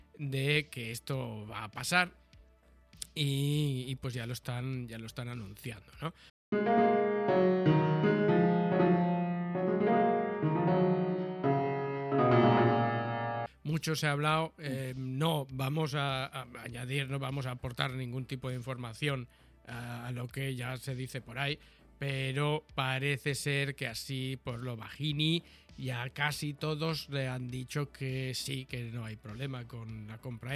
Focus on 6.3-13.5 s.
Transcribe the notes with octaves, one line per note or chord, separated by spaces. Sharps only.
G#3
A#3
G#3
F#3
D#3
G#3
F3
F#3
F3
F#3
G#3
G#3
A#3
G#3
D#3
F3
F#3
C#3
C#3
B2
A#2
G#2
A#2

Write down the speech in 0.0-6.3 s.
de que esto va a pasar y, y pues ya lo están ya lo están anunciando no